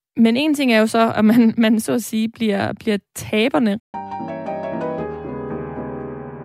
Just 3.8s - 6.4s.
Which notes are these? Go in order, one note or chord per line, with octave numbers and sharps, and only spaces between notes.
G2 G5 A#5
G5 A#5
E3 A#3 C#4
C#5 E5
G2 D#5 G5
C#5 E5
E3 A#3 C#4
B4 D#5
D#2 G#4
C#3 G#3 B3
D#2
C#3 G#3 B3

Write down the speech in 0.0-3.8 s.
men en ting er jo så, at man, man så at sige bliver, bliver taberne